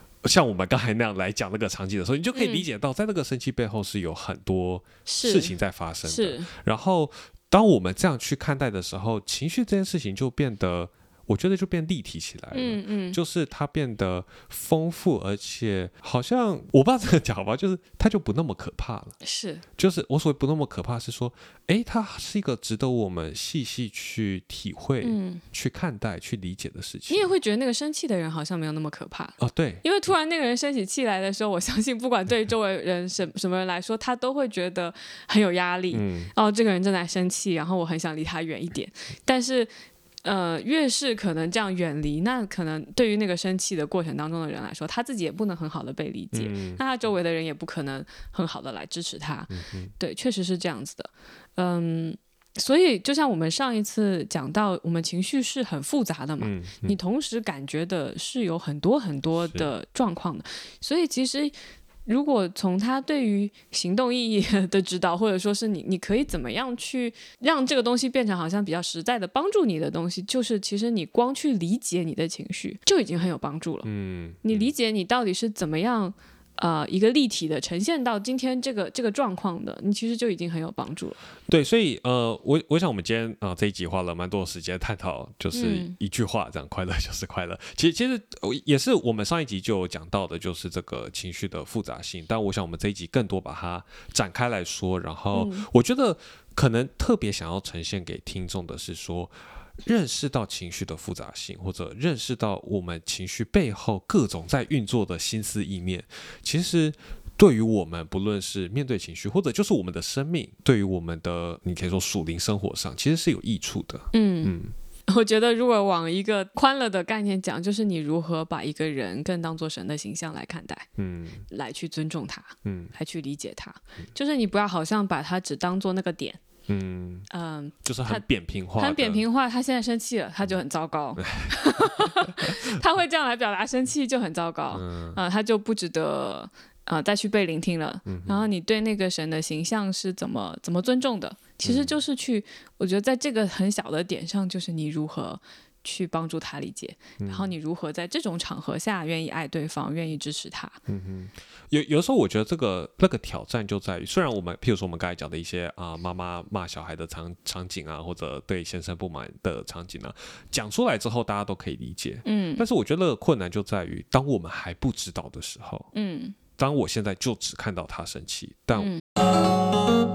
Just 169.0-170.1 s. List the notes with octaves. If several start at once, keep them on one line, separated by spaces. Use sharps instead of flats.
G#2 F#3 D#4
E4
F#4
G#3
A#3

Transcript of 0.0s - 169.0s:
像我们刚才那样来讲那个场景的时候，你就可以理解到，在那个生气背后是有很多事情在发生的。然后，当我们这样去看待的时候，情绪这件事情就变得。我觉得就变立体起来了，嗯嗯，就是它变得丰富，而且好像我不知道怎么讲吧，就是它就不那么可怕了。是，就是我所谓不那么可怕，是说，哎，它是一个值得我们细细去体会、去看待、去理解的事情。你也会觉得那个生气的人好像没有那么可怕哦，对，因为突然那个人生起气来的时候，我相信不管对周围人什什么人来说，他都会觉得很有压力。嗯，哦，这个人正在生气，然后我很想离他远一点，但是。呃，越是可能这样远离，那可能对于那个生气的过程当中的人来说，他自己也不能很好的被理解，那他周围的人也不可能很好的来支持他。对，确实是这样子的。嗯，所以就像我们上一次讲到，我们情绪是很复杂的嘛，你同时感觉的是有很多很多的状况的，所以其实。如果从他对于行动意义的指导，或者说是你，你可以怎么样去让这个东西变成好像比较实在的帮助你的东西，就是其实你光去理解你的情绪就已经很有帮助了。嗯，你理解你到底是怎么样。呃一个立体的呈现到今天这个这个状况的，你其实就已经很有帮助了。对，所以呃，我我想我们今天啊、这一集花了蛮多的时间探讨，就是嗯一句话，这样快乐就是快乐。其实其实呃也是我们上一集就有讲到的，就是这个情绪的复杂性。但我想我们这一集更多把它展开来说，然后嗯我觉得可能特别想要呈现给听众的是说。认识到情绪的复杂性，或者认识到我们情绪背后各种在运作的心思意念，其实对于我们，不论是面对情绪，或者就是我们的生命，对于我们的你可以说属灵生活上，其实是有益处的。嗯，嗯我觉得如果往一个宽了的概念讲，就是你如何把一个人更当做神的形象来看待，嗯来去尊重他，嗯来去理解他。就是你不要好像把他只当做那个点，嗯，嗯，就是很扁平化，很扁平化。他现在生气了，他就很糟糕。他会这样来表达生气就很糟糕，嗯啊、他就不值得呃再去被聆听了。然后你对那个神的形象是怎么怎么尊重的，其实就是去，我觉得在这个很小的点上，就是你如何。去帮助他理解，然后你如何在这种场合下愿意爱对方，愿意支持他。有有的时候，我觉得这个那个挑战就在于，虽然我们譬如说我们刚才讲的一些啊、妈妈骂小孩的场场景啊，或者对先生不满的场景啊，讲出来之后大家都可以理解，嗯。但是我觉得那个困难就在于，当我们还不知道的时候，嗯当我现在就只看到他生气，但嗯。